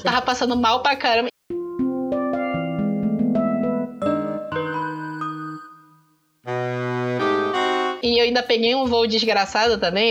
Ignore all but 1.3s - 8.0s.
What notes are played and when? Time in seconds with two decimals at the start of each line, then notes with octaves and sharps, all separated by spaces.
1.50 F4
1.79 C4
2.12 D5
2.33 F5
2.54 E3
2.79 G#3
3.03 A3
3.19 B3
3.35 E5
3.63 B4
4.02 D#3 G#3 D4 D5 D#5 E6
4.52 D#3 B4 C6 F#6 G6
4.74 B5
5.21 D#6
6.47 B2
7.19 G#2 A3 D#4 G4
7.53 C4 D#4 F#4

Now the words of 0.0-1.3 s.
Eu tava passando mal pra caramba.